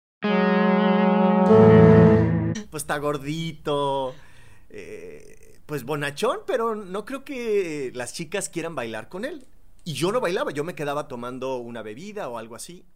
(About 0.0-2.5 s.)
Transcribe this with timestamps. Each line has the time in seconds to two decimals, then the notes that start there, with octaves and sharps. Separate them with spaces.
0.24 F#3 G#3
1.49 E2 A2 E3 A3